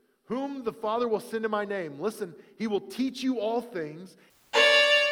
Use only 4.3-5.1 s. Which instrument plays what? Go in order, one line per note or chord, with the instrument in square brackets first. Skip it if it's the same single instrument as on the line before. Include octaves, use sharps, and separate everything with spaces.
[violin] C#5 D5